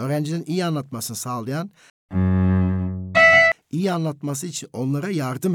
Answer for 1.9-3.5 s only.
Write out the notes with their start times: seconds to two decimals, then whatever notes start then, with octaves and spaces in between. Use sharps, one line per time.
2.12 F#2
3.15 E5 F#5